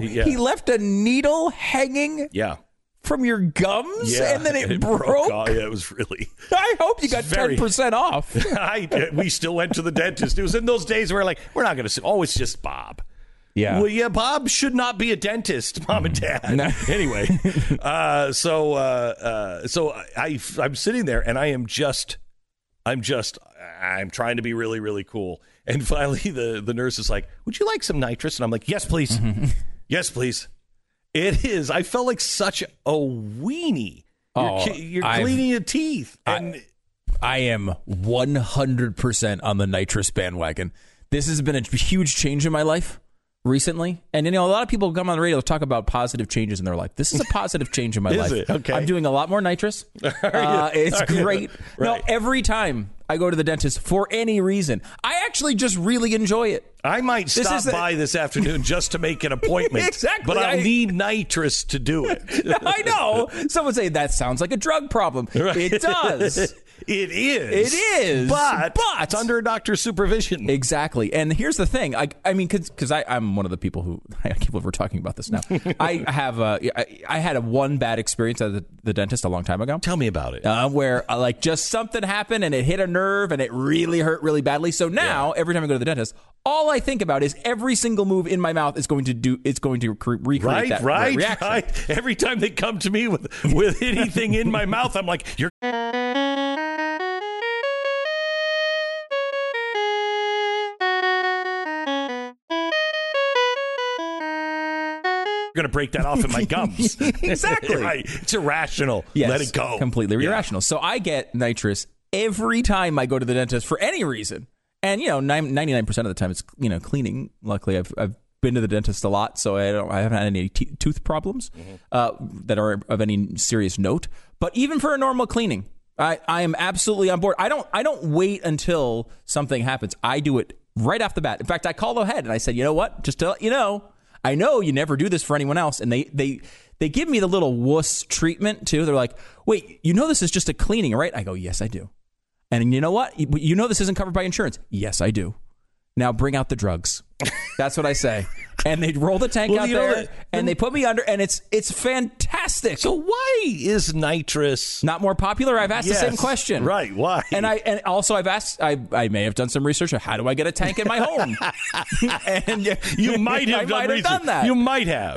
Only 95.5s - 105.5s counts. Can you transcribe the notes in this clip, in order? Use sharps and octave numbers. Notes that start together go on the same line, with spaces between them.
B3
A#3
B3
C#4
C#4
D#4
D#4
F#4
G#4
A#4
C#5
C#5
D#5
C#5
C#5
A#4
G#4
F#4
F#4
F#4
F#4
D#4
C#4
B3
E4
D#5
D#5
C#5
B4
C#5
B4
E4
D#4
F#4
G#4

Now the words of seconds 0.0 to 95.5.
Yeah. He left a needle hanging Yeah. from your gums Yeah. and then it, broke broke. off. Yeah, it was really. I hope you got 10% off. I, we still went to the dentist. It was in those days where like we're not going to. Oh, it's just Bob. Yeah. Well, yeah, Bob should not be a dentist, mom and dad. No. anyway, uh, so uh, uh, so I I'm sitting there and I am just I'm just I'm trying to be really really cool. And finally, the the nurse is like, "Would you like some nitrous?" And I'm like, "Yes, please. yes, please." It is. I felt like such a weenie. You're, Oh, you're I've- cleaning your teeth, and I am 100% on the nitrous bandwagon. This has been a huge change in my life recently. And, you know, a lot of people come on the radio talk about positive changes in their life. This is a positive change in my life. it? Okay. I'm doing a lot more nitrous. Uh, it's Are great. No, every time I go to the dentist for any reason, I actually just really enjoy it. I might stop is the- by this afternoon just to make an appointment. Exactly. But I'll I- need nitrous to do it. I know. Someone say that sounds like a drug problem. It does. It is. It is. But, But- it's under a doctor's supervision. Exactly. And here's the thing. I, I mean, because I'm one of the people who I can't believe we're talking about this now. I have uh, I, I had a one bad experience at the, the dentist a long time ago. Tell me about it. Uh, where uh, like just something happened and it hit a nerve and it really hurt really badly. So now every time I go to the dentist, all I think about is every single move in my mouth is going to do. It's going to cre- recreate Right, that right, reaction. right. Every time they come to me with with anything in my mouth, I'm like, "You're